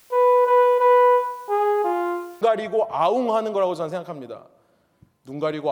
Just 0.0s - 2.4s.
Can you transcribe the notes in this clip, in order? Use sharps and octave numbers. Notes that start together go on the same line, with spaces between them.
B4
B4
B4
G#4
F4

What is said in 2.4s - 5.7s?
가리고 아웅하는 거라고 저는 생각합니다. 눈 가리고